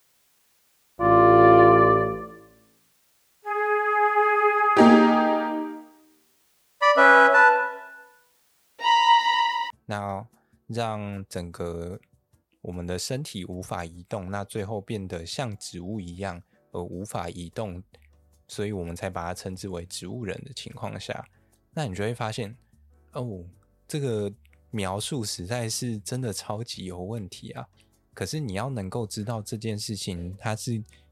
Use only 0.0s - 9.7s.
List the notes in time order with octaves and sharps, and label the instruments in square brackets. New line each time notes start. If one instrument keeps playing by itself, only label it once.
[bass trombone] A1 [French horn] F4 [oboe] D5
[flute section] G#4
[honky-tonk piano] A#3 D#4 G4
[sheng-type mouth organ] D5 B5
C#4 B4 E5
B4 A5
[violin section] A#5 B5